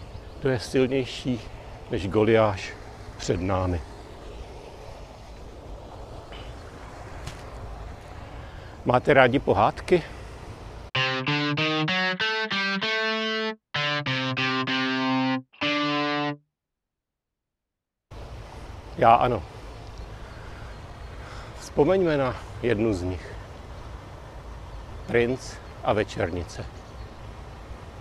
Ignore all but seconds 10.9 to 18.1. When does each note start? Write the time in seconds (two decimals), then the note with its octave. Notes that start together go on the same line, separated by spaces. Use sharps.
10.96 C3
11.28 D3
11.58 D#3
11.89 F#3
12.21 A3
12.52 G3
12.83 A3
13.76 D3
14.07 C3
14.38 C3
14.69 C3
15.62 D3